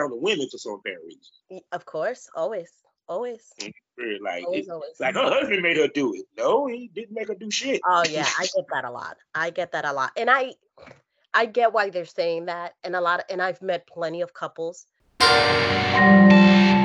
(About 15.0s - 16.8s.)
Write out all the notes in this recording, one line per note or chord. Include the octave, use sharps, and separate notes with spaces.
B1 G2 D4 A#4 C5 F#5
F3 G3 F#5 C6 A#6
C2 A5